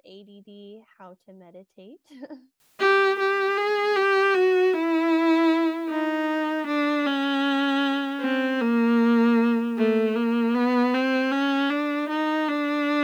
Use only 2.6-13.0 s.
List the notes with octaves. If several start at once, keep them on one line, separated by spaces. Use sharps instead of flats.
G4
G4
G#4
G4
F#4
E4
D#4
D4
C#4
C4
A#3
A3
A#3
B3
C4
C#4
D4
D#4
D4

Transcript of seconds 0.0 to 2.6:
ADD how to meditate